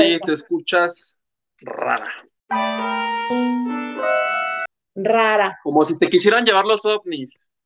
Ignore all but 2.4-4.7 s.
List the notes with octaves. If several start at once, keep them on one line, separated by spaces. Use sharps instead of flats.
A3 D5 G5 B5 D#6
A#4
B3
D4 A4
C5 D#5 E5 F#5
F5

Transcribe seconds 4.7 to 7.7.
Rara. Como si te quisieran llevar los ovnis.